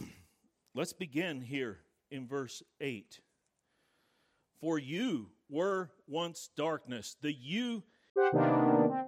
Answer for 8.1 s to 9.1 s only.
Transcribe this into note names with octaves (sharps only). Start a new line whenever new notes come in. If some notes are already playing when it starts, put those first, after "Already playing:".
G4 C5 F#5
C3 D#3 A#3 B3 D4
C4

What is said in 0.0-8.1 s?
let's begin here in verse 8. For you were once darkness. The you